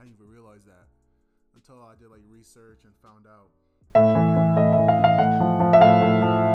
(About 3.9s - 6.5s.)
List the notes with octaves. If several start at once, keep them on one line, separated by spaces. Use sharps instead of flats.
A2 E5
E3
E3
A2 D#5
E5
E3
F5
E3
F5
A2 F#5
F3
F3
E5
A2 F5
A2
F3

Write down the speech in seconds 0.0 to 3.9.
I didn't even realize that until I did like research and found out.